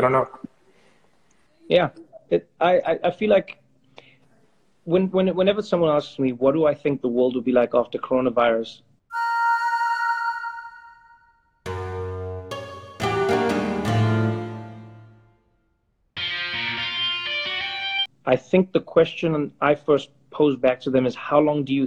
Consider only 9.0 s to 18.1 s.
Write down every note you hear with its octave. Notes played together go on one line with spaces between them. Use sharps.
A#5 F6 F#6
F#2
C#5
E2 F#3 G4
A#3 D4 F#4
D#2 G3 G#3
A2 D3 F3
F3
A#2
F4
D5
F#4
G5